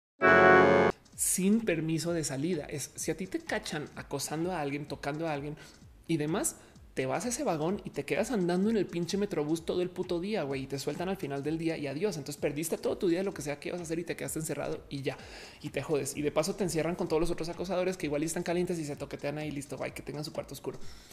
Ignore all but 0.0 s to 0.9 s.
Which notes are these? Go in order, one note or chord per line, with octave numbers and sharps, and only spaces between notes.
F#2 C#3 F3 A3 C#4 E4 F#4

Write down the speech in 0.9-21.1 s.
sin permiso de salida. Es si a ti te cachan acosando a alguien, tocando a alguien y demás, te vas a ese vagón y te quedas andando en el pinche metrobús todo el puto día, güey, y te sueltan al final del día y adiós. Entonces perdiste todo tu día lo que sea que ibas a hacer y te quedaste encerrado y ya, y te jodes. Y de paso te encierran con todos los otros acosadores que igual están calientes y se toquetean ahí, listo, güey, que tengan su cuarto oscuro.